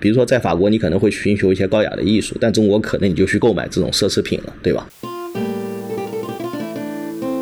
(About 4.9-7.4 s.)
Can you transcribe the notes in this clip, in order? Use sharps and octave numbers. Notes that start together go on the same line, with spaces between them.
F4
A2 G3 A#3 G4
A4
G4
A#4
A4
F4
G4
E4
F4
D4
A2 E3 A3 E4
D4
C4